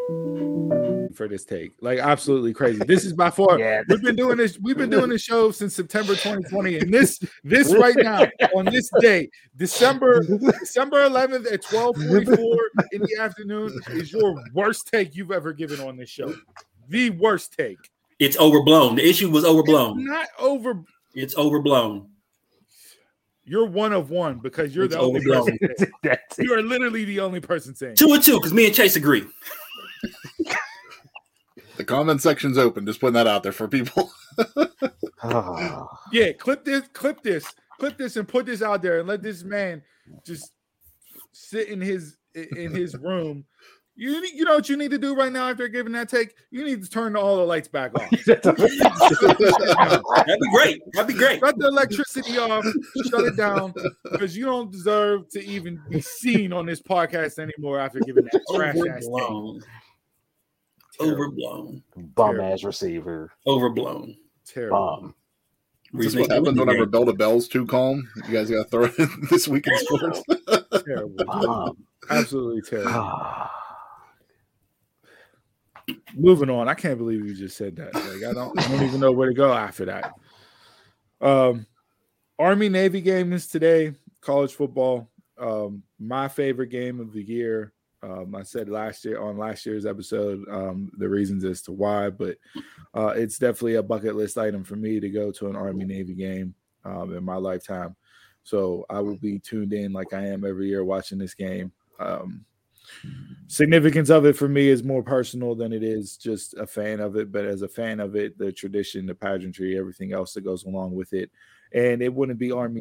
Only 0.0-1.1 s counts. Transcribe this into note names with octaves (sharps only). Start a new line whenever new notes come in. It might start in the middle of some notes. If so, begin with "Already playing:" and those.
Already playing: B4
E3
D4
D4
E3
B2 D5
F#3